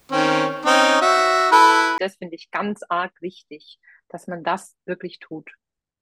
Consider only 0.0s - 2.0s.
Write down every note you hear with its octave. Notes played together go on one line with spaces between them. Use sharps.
D#3 C4 C#4
C4 C#4 D#4
F#4 E5
E4 A4 B4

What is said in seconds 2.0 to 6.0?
Das finde ich ganz arg wichtig, dass man das wirklich tut.